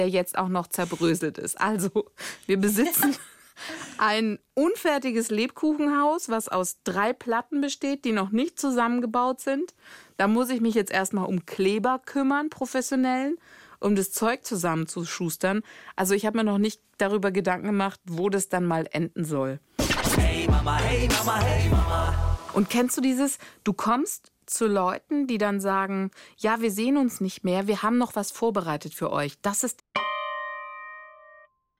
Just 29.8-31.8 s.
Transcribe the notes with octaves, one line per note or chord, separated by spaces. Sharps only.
D5 D#5 C6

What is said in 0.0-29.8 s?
der jetzt auch noch zerbröselt ist. Also, wir besitzen ein unfertiges Lebkuchenhaus, was aus drei Platten besteht, die noch nicht zusammengebaut sind. Da muss ich mich jetzt erstmal um Kleber kümmern, professionellen um das Zeug zusammenzuschustern. Also ich habe mir noch nicht darüber Gedanken gemacht, wo das dann mal enden soll. Hey Mama, hey Mama, hey Mama. Und kennst du dieses, du kommst zu Leuten, die dann sagen, ja, wir sehen uns nicht mehr, wir haben noch was vorbereitet für euch. Das ist